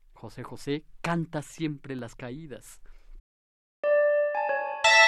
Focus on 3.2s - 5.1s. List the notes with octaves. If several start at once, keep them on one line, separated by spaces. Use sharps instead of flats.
D5
G#5 A5
C#5
E5 A5 A#6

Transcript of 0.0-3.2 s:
José José canta siempre las caídas.